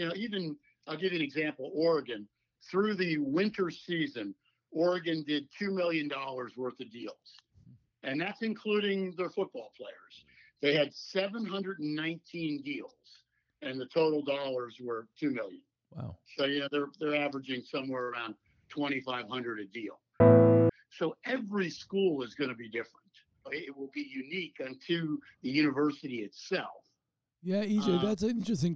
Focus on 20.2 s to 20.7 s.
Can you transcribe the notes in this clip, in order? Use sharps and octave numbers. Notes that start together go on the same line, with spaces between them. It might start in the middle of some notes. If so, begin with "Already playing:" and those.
Already playing: A2 E3 B3 E5